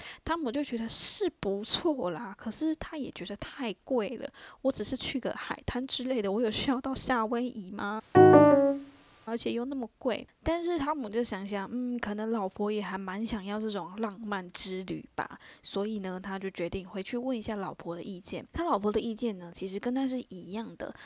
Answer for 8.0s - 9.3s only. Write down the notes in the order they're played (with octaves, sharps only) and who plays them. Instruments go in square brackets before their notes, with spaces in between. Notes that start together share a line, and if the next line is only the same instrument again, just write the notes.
[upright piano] G#2 D#3 F#4
D4
C#4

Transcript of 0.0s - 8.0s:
汤姆就觉得是不错啦，可是他也觉得太贵了。我只是去个海滩之类的，我有需要到夏威夷吗？